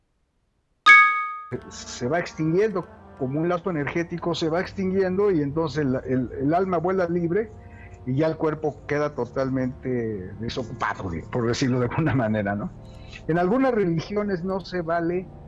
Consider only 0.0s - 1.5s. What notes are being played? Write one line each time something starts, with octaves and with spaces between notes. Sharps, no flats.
D#6 G#6 C#7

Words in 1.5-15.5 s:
se va extinguiendo, como un lazo energético se va extinguiendo y entonces el, alma vuela libre y ya el cuerpo queda totalmente desocupado, por decirlo de alguna manera, ¿no? En algunas religiones no se vale